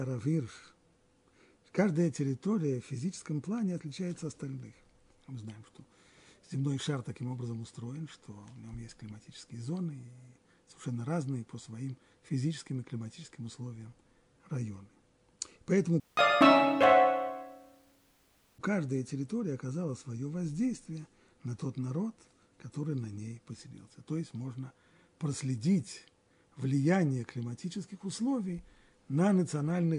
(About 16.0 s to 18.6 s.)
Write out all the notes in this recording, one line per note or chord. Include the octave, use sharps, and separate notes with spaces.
D5 F5 D#6
C#4 D#4 E5 C#6 E6
C5 C#5 E5 F#5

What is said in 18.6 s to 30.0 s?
каждая территория оказала свое воздействие на тот народ, который на ней поселился. То есть можно проследить влияние климатических условий на национальный